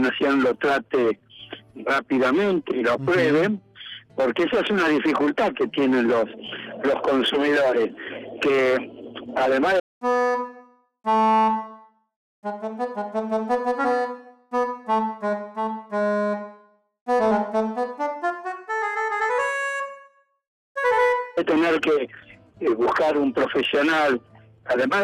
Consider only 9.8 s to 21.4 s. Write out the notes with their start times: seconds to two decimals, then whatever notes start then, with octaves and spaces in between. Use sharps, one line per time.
10.03 B3
11.06 A3
12.45 G#3
12.62 A3
12.79 B3
12.96 G#3
13.14 A3
13.31 A3
13.49 B3
13.66 B3
13.78 C#4
13.83 B3
14.53 B3
14.88 A3
15.22 G#3
15.56 A3
15.91 G#3
17.08 B3
17.20 A3
17.30 G#3
17.53 A3
17.76 B3
17.99 D4
18.23 F4
18.45 F#4
18.69 A4
18.81 G#4
18.95 A4
19.11 G#4
19.20 A4
19.29 B4
19.38 C#5
20.77 C#5
20.84 B4
20.91 A4
20.98 B4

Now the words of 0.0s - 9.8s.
Nación lo trate rápidamente y lo apruebe, porque esa es una dificultad que tienen los, los consumidores, que además